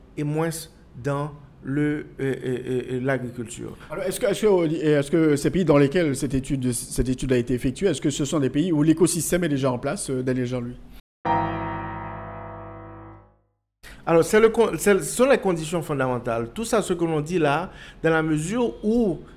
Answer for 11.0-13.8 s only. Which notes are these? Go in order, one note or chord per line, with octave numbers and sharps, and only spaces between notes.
G#1 E3 F5 G5 A#5